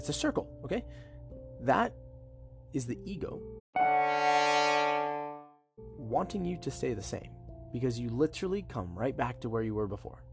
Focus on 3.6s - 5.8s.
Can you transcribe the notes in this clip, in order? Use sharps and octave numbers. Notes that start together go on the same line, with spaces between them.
D3 C#4 F#5